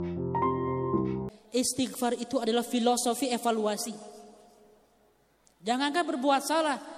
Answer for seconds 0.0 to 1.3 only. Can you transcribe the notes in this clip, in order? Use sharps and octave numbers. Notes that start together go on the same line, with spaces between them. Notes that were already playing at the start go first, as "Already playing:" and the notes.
Already playing: F2
C3
A#5
C3 C6
C3
C2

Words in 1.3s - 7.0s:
istighfar itu adalah filosofi evaluasi. Jangankan berbuat salah,